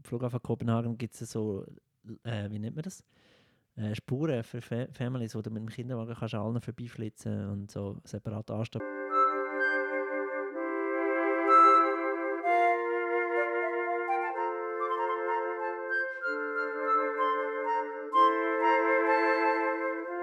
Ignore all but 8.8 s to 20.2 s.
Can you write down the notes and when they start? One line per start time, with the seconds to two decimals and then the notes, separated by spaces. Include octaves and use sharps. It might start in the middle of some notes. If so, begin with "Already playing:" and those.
Already playing: D4 G4 C5
9.10 E6
9.58 G6
10.52 E4 G4 C5
11.47 E6
12.42 F4 A#4 F5
13.37 D5
13.61 E5
13.85 F5
14.08 G5
14.22 A5
14.33 F4 A4 C5 A#5
14.79 D6
14.88 C6
14.96 A#5
15.05 C6
15.27 A#5
15.59 A5
15.90 G6
16.22 D4 A4 C5 F6
16.54 F6
16.85 E6
17.17 C6
17.64 A#5
18.11 E4 A4 C5 C6
18.60 A#5
19.07 A5
20.02 F4 C5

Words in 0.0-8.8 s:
Flughafen Kopenhagen gibt es so, äh, wie nennt man das? Äh, Spuren für Fa Families, wo du mit dem Kinderwagen kannst an allen vorbeiflitzen und so separat anstehen